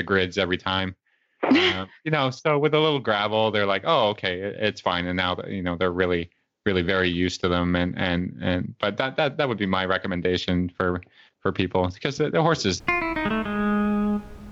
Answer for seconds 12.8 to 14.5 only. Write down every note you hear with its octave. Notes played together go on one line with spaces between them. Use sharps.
F4
E4
D#4
G#3
A3
G#3